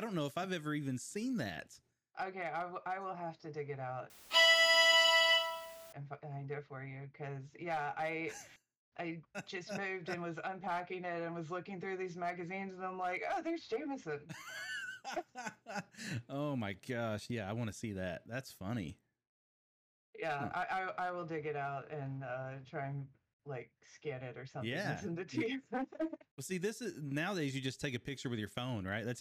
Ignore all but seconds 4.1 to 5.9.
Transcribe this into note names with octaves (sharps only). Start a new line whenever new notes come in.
E5 B5